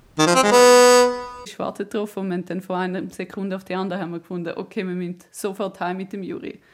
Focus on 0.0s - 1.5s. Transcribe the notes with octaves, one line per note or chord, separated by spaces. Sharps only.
D#3
F3
C4
G#3
B3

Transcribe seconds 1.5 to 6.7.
Schwarze getroffen und wir dann von einer Sekunde auf die andere haben wir gefunden, okay, wir müssen sofort heim mit dem Juri.